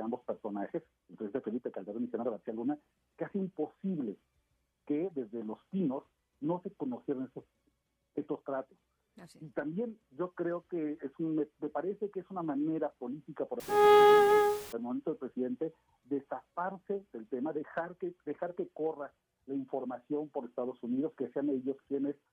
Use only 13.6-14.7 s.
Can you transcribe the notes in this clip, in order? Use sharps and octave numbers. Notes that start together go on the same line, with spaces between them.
G#4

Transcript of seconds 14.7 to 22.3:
el momento del presidente de zafarse del tema, dejar que, dejar que corra la información por Estados Unidos, que sean ellos quienes